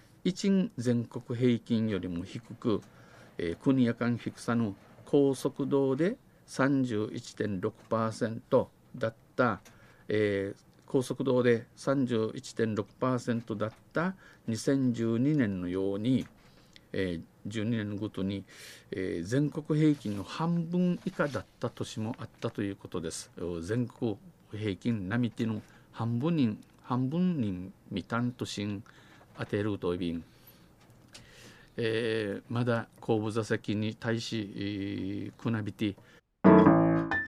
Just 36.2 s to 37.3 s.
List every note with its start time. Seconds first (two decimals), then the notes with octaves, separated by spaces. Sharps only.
36.44 F#2 D#3 A3 E4
36.66 A1
37.11 A6